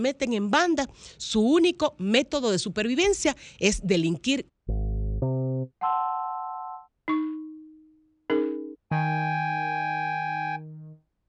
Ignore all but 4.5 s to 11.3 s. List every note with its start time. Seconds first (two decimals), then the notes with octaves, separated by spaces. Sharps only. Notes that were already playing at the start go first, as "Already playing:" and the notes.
4.68 G#1
5.22 C3
5.81 F#5 G5 A5 C6 E6
7.08 D#4 C#6
8.30 C#4 D#4 G#4 A#4
8.91 D#3 G5 G#5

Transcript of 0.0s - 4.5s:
meten en banda, su único método de supervivencia es delinquir